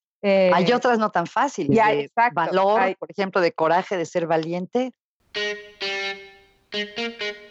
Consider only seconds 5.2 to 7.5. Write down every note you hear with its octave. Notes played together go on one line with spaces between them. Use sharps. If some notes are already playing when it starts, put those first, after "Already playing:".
G#3
G3
G#3
A#3
G#3